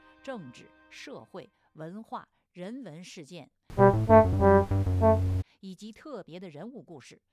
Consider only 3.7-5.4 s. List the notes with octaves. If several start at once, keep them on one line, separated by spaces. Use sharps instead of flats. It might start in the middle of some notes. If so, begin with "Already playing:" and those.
B2 G3
A2
G2 A3
F#2
G2
F#2 G3
G2
F#2
A3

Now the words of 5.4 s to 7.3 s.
以及特别的人物故事。